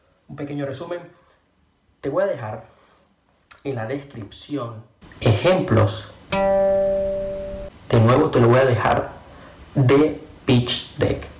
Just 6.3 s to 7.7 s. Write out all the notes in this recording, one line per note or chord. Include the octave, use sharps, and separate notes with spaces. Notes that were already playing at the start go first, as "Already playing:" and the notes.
G3